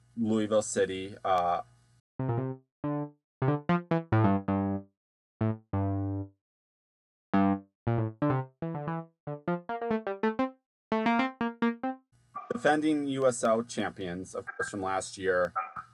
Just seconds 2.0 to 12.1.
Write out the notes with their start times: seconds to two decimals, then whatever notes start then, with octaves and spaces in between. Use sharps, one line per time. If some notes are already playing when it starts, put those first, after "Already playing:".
2.19 C3
2.29 A#2
2.37 C3
2.84 D3
3.42 C3
3.48 D3
3.69 F3
3.91 E3
4.12 A2
4.24 G2
4.48 G2
5.41 A2
5.73 G2
7.34 G2
7.87 A#2
7.98 A2
8.22 D3
8.30 C3
8.62 E3
8.74 D3
8.87 E3
9.27 D3
9.48 F3
9.69 A#3
9.81 A#3
9.91 A3
10.07 G3
10.23 A3
10.39 C4
10.92 A3
11.06 A#3
11.19 C4
11.41 A#3
11.62 A#3
11.83 C4